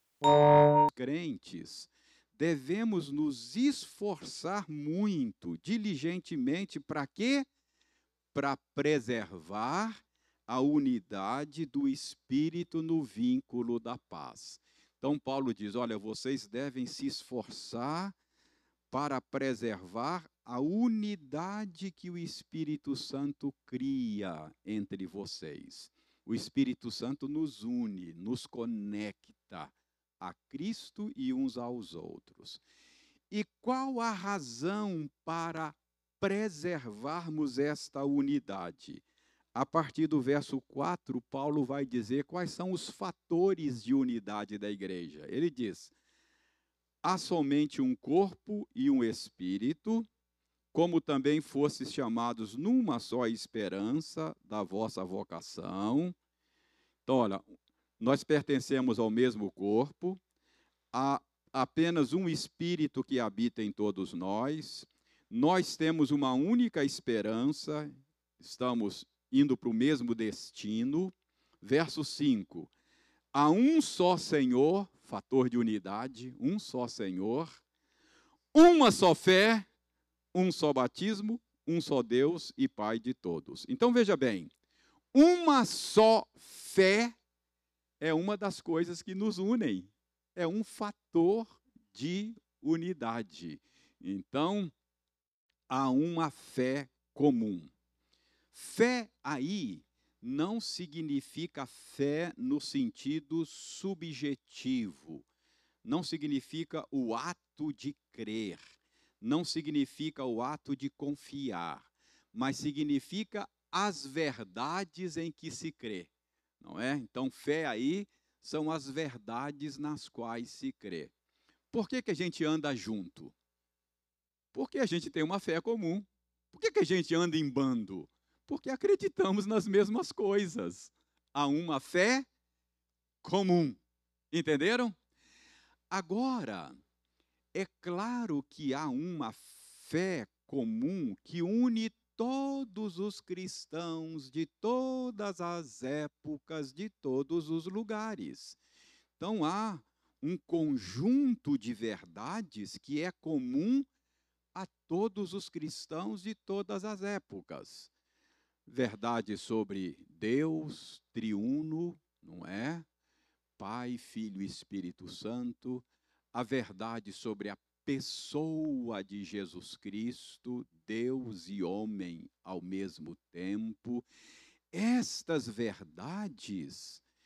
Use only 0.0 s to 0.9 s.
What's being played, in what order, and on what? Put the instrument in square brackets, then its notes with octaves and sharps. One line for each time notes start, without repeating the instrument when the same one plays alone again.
[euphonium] D3 [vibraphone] A#5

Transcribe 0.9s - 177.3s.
crentes, devemos nos esforçar muito, diligentemente, para quê? Para preservar a unidade do Espírito no vínculo da paz. Então, Paulo diz: olha, vocês devem se esforçar para preservar a unidade que o Espírito Santo cria entre vocês. O Espírito Santo nos une, nos conecta a Cristo e uns aos outros. E qual a razão para preservarmos esta unidade? A partir do verso 4, Paulo vai dizer quais são os fatores de unidade da igreja. Ele diz: há somente um corpo e um espírito como também fostes chamados numa só esperança da vossa vocação. Então, olha, nós pertencemos ao mesmo corpo, há apenas um espírito que habita em todos nós, nós temos uma única esperança, estamos indo para o mesmo destino. Verso 5: há um só Senhor, fator de unidade, um só Senhor, uma só fé um só batismo, um só Deus e Pai de todos. Então veja bem, uma só fé é uma das coisas que nos unem, é um fator de unidade. Então, há uma fé comum. Fé aí não significa fé no sentido subjetivo, não significa o ato de crer não significa o ato de confiar, mas significa as verdades em que se crê, não é? Então, fé aí são as verdades nas quais se crê. Por que, que a gente anda junto? Porque a gente tem uma fé comum. Por que, que a gente anda em bando? Porque acreditamos nas mesmas coisas. Há uma fé comum. Entenderam? Agora, é claro que há uma fé comum que une todos os cristãos de todas as épocas, de todos os lugares. Então há um conjunto de verdades que é comum a todos os cristãos de todas as épocas. Verdade sobre Deus triuno, não é? Pai, Filho e Espírito Santo, a verdade sobre a pessoa de Jesus Cristo, Deus e homem ao mesmo tempo. Estas verdades,